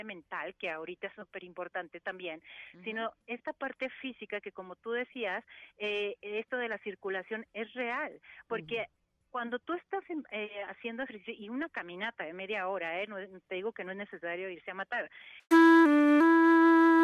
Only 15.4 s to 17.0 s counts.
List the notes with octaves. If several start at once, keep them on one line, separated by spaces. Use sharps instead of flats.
E4
D4
E4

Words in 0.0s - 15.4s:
mental, que ahorita es súper importante también, sino esta parte física que como tú decías, eh, esto de la circulación es real, porque cuando tú estás eh, haciendo ejercicio y una caminata de media hora, eh, no, te digo que no es necesario irse a matar,